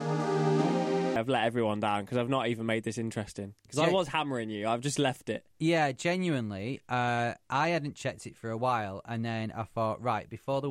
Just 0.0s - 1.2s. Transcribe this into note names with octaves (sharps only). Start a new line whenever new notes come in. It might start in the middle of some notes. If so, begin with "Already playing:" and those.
Already playing: D#3 A#3 D4 G#4
G4
F3 C4 D#4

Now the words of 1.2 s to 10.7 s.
I've let everyone down because I've not even made this interesting. Because I was hammering you. I've just left it. Yeah, genuinely. Uh, I hadn't checked it for a while, and then I thought, right, before the